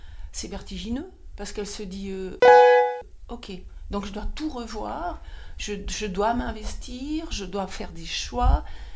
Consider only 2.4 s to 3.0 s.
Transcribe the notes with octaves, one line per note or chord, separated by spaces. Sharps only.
B4 F#5 G#5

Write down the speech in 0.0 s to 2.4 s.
c'est vertigineux parce qu'elle se dit